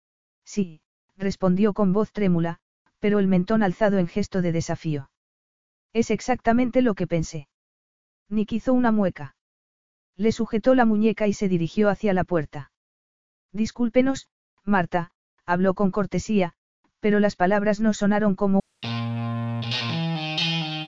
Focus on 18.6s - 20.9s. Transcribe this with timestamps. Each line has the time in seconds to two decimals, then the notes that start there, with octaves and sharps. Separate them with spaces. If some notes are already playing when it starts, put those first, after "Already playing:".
18.84 A#2
19.63 A#2
19.71 B2
19.80 A#2
19.89 E3
20.15 D#3
20.37 F3
20.42 E3
20.61 D#3